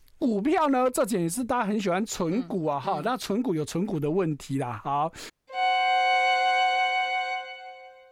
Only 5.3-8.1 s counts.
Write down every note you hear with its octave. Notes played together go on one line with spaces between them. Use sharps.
C5 F#5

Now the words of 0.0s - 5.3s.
股票呢，这几年也是大家很喜欢存股啊，哈、嗯，那存股有存股的问题啦。好，